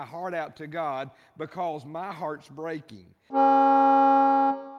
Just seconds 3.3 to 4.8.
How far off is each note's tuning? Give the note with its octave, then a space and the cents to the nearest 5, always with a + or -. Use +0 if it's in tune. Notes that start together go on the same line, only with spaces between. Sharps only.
C#4 -25 G4 +0 A#4 -15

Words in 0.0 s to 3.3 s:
heart out to God because my heart's breaking.